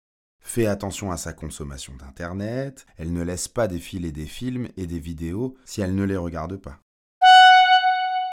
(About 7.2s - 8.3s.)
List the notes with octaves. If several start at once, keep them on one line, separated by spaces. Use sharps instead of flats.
F#5